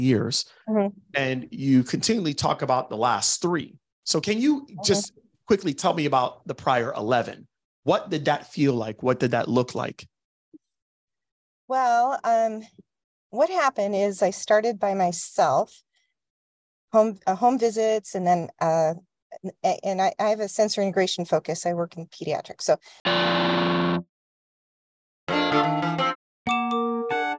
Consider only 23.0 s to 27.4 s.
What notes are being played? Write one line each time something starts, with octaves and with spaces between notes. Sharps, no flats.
F2 F4 D5
F2 A#3 D4
D3 A3 F4
D#3
E3
F3 C4
A#3 F#5 D6 E7
A#4 D6
D4 G#4 F#5 A5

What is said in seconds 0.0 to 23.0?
years mm-hmm. and you continually talk about the last three. So can you mm-hmm. just quickly tell me about the prior 11? What did that feel like? What did that look like? Well, um, what happened is I started by myself, home uh, home visits, and then uh, and I, I, have a sensory integration focus. I work in pediatrics, so